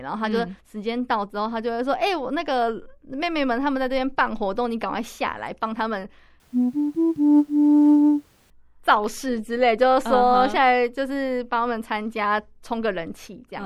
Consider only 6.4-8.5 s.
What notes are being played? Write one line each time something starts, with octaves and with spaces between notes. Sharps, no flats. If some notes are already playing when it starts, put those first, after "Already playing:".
B3
D4
E4
D4
D4